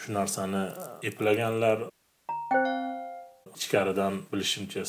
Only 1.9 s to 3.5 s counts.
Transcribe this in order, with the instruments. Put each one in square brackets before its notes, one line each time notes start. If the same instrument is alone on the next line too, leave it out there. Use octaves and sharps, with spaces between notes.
[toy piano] A#5
[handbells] C4 [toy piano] C5 G5
[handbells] F5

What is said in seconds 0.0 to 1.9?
shu narsani eplaganlar